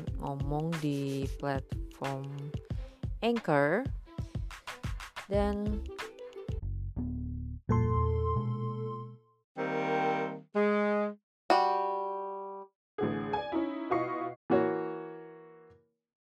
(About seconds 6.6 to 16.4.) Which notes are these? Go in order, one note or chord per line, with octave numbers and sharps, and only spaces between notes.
F#1
D1 B3
D1 F2 A#2 G3 A4 C6
E2
B2 G#3
D#3 G3 A#3 C4
G#3
G3 F#4
A1 D3 G#4
D5 G#5
C#4 D#4 E4
B2 E4 F4 D#5 C#6 C7
E3 A#3 F#4 C#5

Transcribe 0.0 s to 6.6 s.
ngomong di platform Anchor. Dan